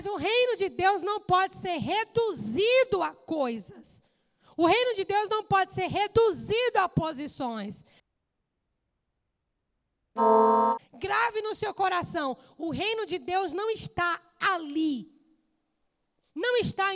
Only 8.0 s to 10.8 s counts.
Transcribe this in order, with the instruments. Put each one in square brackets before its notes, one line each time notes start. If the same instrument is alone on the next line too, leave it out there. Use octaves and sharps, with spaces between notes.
[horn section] A3 [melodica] A#3 C4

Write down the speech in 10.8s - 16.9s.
Grave no seu coração: o reino de Deus não está ali não está